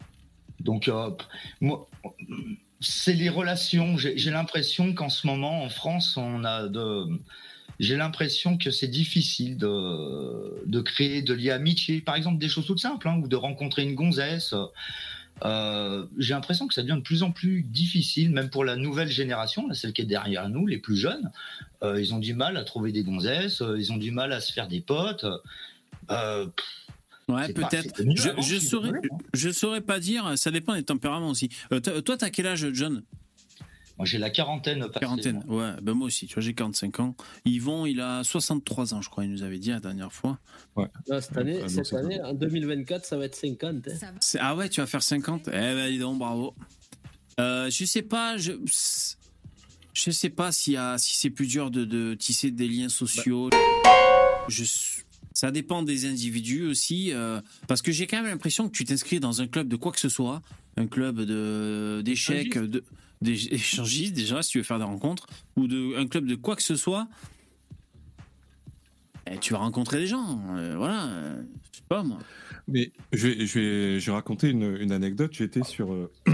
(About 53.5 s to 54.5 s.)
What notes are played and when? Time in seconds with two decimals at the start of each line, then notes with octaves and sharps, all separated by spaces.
53.52 A#4
53.84 C5 C#5 F#5 B5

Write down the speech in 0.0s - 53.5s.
donc, euh, moi, c'est les relations. J'ai l'impression qu'en ce moment, en France, on a de. J'ai l'impression que c'est difficile de, de créer de liens amitié, par exemple des choses toutes simples, hein, ou de rencontrer une gonzesse. Euh, J'ai l'impression que ça devient de plus en plus difficile, même pour la nouvelle génération, celle qui est derrière nous, les plus jeunes. Euh, ils ont du mal à trouver des gonzesses, euh, ils ont du mal à se faire des potes. Euh, Ouais, peut-être. Je, je saurais, hein. je saurais pas dire. Ça dépend des tempéraments aussi. Euh, toi, toi, t'as quel âge, John? Moi, j'ai la quarantaine. passée, Quarantaine. Ouais, ben moi aussi. Tu vois, j'ai 45 ans. Yvon, il a 63 ans, je crois. Il nous avait dit la dernière fois. Ouais. Là, cette année, cette année en 2024, ça va être 50. hein. Ah ouais, tu vas faire 50 Eh ben, dis donc, bravo. Euh, je sais pas. Je... Je sais pas si c'est plus dur de, de tisser des liens sociaux.